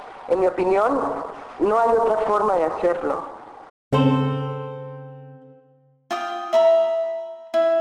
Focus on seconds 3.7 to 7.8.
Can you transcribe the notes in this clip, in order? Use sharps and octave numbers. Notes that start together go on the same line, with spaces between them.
C#3 C4 A4 C5
F4 G5 D#6
E5 A#5 B5
E4